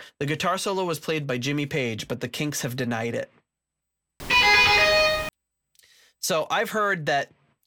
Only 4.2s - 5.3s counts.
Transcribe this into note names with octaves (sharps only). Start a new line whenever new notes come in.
B4
G#4
B4
G#4
D#5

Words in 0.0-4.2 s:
The guitar solo was played by Jimmy Page, but the Kinks have denied it.